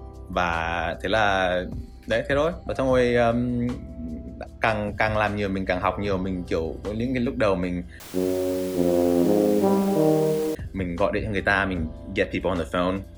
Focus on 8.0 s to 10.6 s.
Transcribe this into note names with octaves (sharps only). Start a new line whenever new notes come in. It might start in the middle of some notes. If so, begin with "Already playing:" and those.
F#2
F2
G#2
G3
D#3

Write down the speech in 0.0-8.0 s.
và thế là đấy thế thôi. Và xong rồi um, càng càng làm nhiều mình càng học nhiều mình kiểu những cái lúc đầu mình